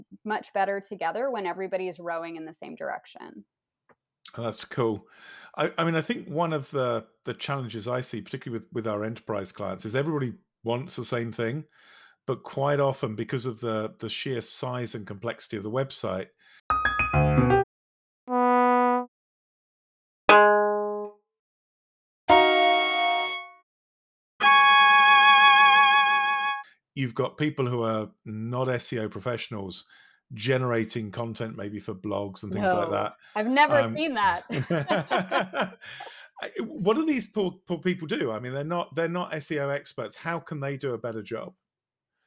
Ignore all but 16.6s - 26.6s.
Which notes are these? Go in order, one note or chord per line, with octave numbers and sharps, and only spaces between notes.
D#6
G#6
D#7
D2
B2
G4
B3
G#3
D#4 F#4 F5 A#5 C#6
G#5 C#6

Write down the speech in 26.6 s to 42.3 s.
you've got people who are not seo professionals generating content maybe for blogs and things no, like that. I've never um, seen that. what do these poor, poor people do? I mean, they're not they're not SEO experts. How can they do a better job?